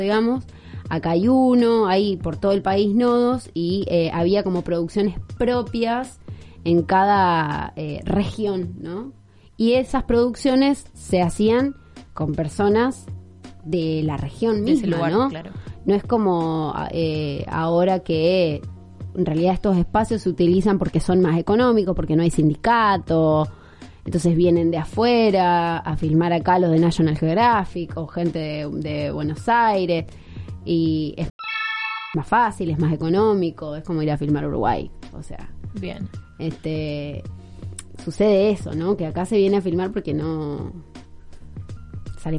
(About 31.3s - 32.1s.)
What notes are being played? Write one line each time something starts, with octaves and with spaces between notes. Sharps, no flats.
A5 C#6 E6